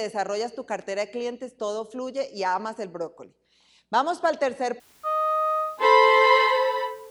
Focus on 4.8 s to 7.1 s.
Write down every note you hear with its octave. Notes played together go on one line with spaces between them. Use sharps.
D#5
A4 C5 B5 C6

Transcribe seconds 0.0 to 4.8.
desarrollas tu cartera de clientes, todo fluye y amas el brócoli. Vamos para el tercer